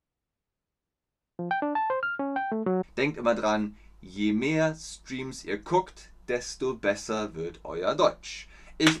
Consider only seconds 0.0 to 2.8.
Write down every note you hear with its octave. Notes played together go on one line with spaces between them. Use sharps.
F3
G5
D4
A5
C5
F6
C#4
G5
A3
F#3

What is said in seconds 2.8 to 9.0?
Denkt immer dran, je mehr Streams ihr guckt, desto besser wird euer Deutsch. Ich